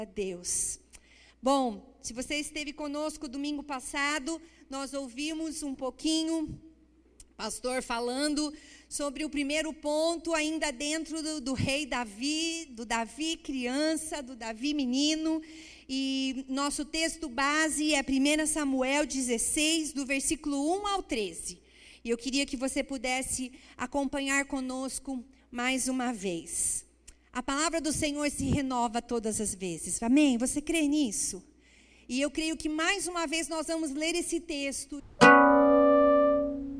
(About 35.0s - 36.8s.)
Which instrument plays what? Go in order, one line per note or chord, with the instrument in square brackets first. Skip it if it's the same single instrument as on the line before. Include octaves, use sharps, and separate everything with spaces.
[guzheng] B3 C#4 B4 [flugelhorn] D5